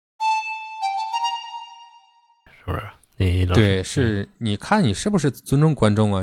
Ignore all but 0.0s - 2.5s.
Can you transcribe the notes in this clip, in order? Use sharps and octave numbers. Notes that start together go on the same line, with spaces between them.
A5
G5
A5
A#5
A#5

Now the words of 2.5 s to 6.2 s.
是不是？对，是你看你是不是尊重观众啊？